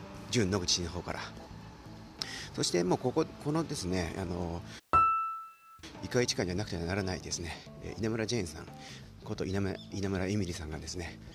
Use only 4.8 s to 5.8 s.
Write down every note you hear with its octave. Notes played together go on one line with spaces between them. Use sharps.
E6